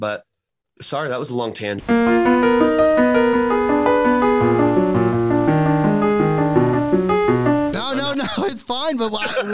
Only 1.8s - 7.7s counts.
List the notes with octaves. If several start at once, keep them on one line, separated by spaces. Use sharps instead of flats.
A#3
F4
B3
A#4
D#4
D#5
B3
A#4
B3
G#4
D4
B4
B3
G#4
A#2
D4
F#3
A#2
A#2
D4
D#3
D4
G#3
G#4
D#3
D4
B2
D4
F#3
G#4
B2
D4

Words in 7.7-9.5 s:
No, no, no, it's fine. But what,